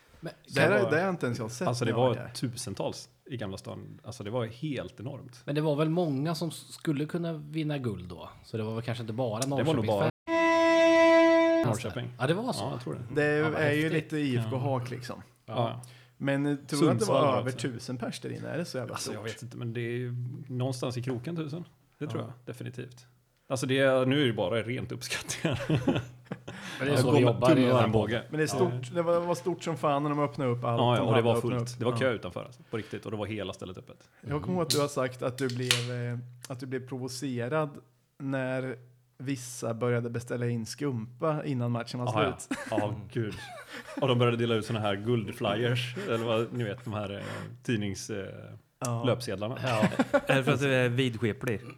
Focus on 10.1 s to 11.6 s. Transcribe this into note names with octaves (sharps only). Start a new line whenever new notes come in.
E4